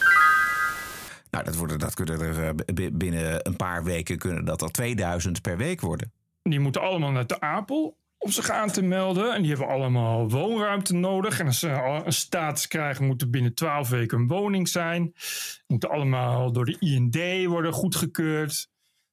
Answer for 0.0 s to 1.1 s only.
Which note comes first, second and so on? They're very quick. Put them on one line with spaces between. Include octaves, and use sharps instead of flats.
G6 F6 B6 D#6 G#6